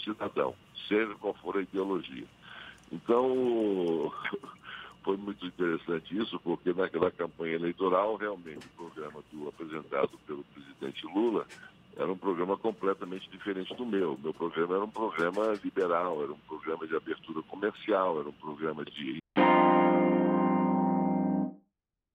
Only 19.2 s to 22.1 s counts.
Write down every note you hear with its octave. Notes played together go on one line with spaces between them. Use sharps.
G2 F3 B3 C4 D#4 F4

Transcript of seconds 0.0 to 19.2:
cidadão, seja qual for a ideologia. Então, foi muito interessante isso, porque naquela campanha eleitoral, realmente, o programa do, apresentado pelo presidente Lula era um programa completamente diferente do meu. Meu programa era um programa liberal, era um programa de abertura comercial, era um programa de